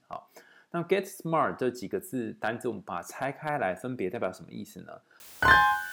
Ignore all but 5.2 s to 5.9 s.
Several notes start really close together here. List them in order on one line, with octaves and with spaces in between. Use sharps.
F#6 C6 A6 G6 G#5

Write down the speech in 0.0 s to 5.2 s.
好，那 Get Smart 这几个字单字，我们把它拆开来，分别代表什么意思呢